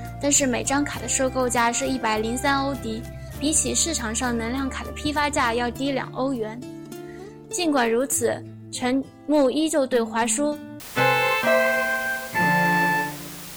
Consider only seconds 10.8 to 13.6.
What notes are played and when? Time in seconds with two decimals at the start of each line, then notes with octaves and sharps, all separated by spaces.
10.96 C3 A4 B4 C5 G#5
11.43 A#3 E5 G5
12.35 D3 F3 A5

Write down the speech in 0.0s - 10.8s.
但是每张卡的收购价是一百零三欧迪。比起市场上能量卡的批发价要低两欧元。尽管如此，陈木依旧对华叔